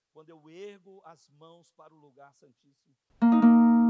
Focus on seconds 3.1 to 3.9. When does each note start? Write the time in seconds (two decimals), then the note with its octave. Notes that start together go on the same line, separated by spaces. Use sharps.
3.21 A#3
3.32 D#4
3.42 A#3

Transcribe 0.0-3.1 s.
quando eu ergo as mãos para o lugar santíssimo.